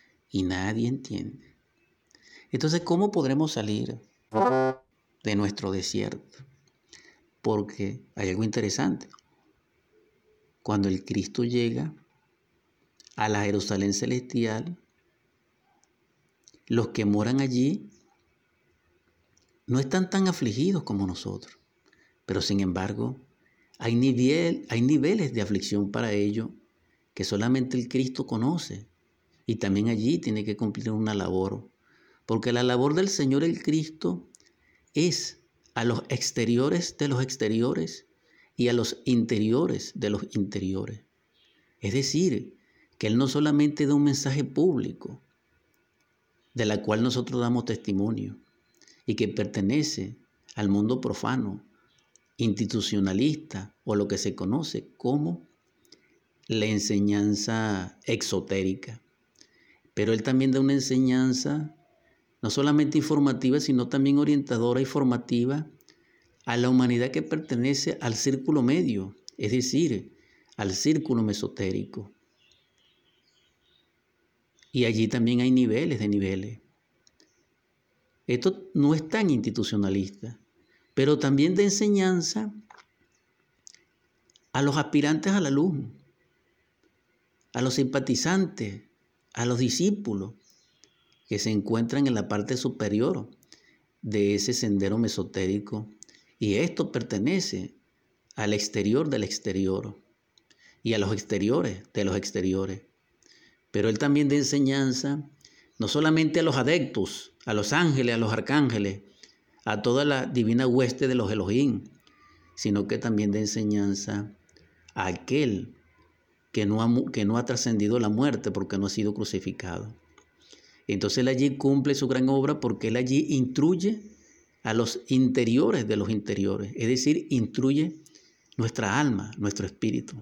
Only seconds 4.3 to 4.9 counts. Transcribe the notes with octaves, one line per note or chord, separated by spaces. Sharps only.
A2
G3
B3
C3